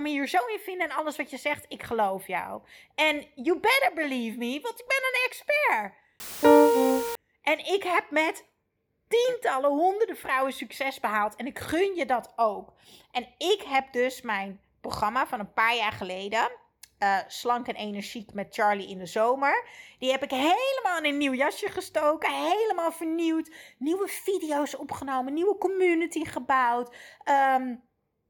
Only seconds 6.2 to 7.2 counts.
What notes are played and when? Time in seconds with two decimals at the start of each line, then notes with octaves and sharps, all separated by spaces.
6.44 D4 A#4
6.75 C4